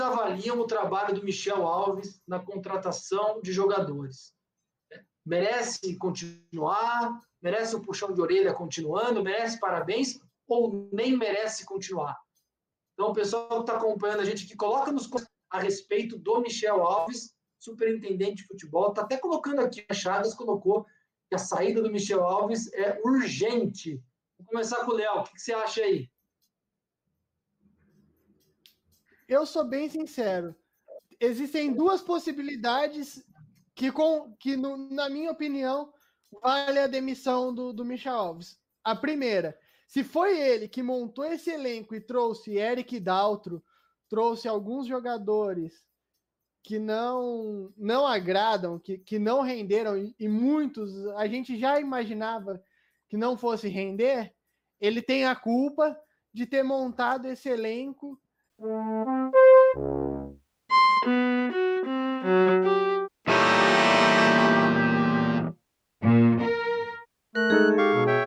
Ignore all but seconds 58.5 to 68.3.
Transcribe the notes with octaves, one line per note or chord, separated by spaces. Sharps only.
A3
C4
C5
C#2
C6
B3
F#4
C4
F#3
G4
E2 A#2 G3 A3 D#4 E4 G4 C#5
A#2
A#4
A3 A#4 F#6
G#3 D#4 G#4 A4
G4 F5 C#6
B2
C#5 E5 G5